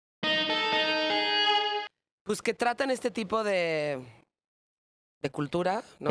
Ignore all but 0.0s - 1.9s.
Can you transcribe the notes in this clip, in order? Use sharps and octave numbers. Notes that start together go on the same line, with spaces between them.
D#4
A4
D#4
G#4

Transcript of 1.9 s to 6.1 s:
pues que tratan este tipo de de cultura, ¿no?